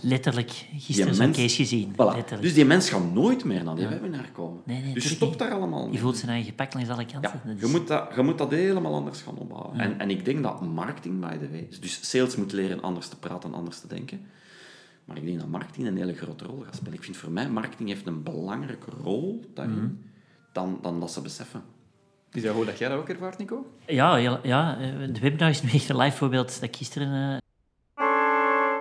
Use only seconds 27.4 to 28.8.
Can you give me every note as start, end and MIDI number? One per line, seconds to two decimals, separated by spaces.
27.99 28.76 61
27.99 28.76 62
27.99 28.76 69
27.99 28.76 73
27.99 28.76 84